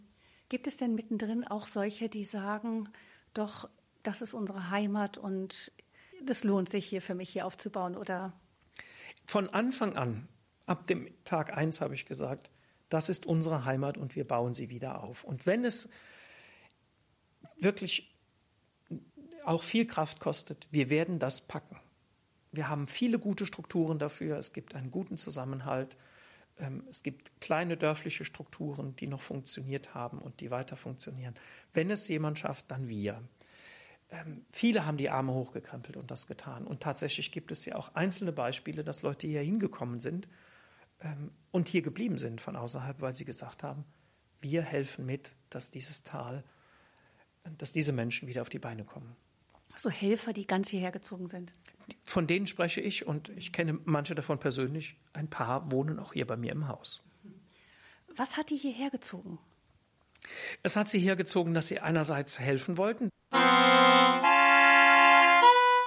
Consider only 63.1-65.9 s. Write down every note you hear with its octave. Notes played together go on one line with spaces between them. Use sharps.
F3 B3 C4
C#4 F4 A5
B4